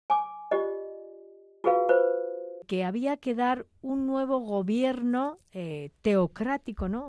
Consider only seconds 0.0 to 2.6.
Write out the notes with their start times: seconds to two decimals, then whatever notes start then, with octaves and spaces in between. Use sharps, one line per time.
0.10 G#5 D6
0.51 F4 G4 D5 D#5
1.64 F4 F#4 G#4 B4 F5
1.89 F4 B4 C5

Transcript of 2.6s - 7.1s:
que había que dar un nuevo gobierno eh, teocrático, ¿no?